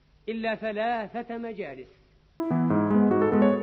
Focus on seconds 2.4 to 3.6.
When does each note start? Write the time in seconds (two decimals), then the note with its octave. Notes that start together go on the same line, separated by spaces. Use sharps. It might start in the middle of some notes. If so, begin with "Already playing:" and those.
Already playing: E4
2.50 E3 B3
2.70 G#2
2.90 G#3 B3
3.11 G#2 F#4
3.22 A4
3.32 G#3 B3 A4
3.42 C#5